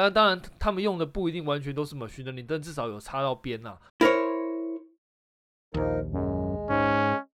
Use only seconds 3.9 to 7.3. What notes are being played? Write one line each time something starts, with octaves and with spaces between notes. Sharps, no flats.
E4 A#4 C5 C#5
A#1 D#2 F3 D#4 A#4
F#2 G#3
G#2 C#4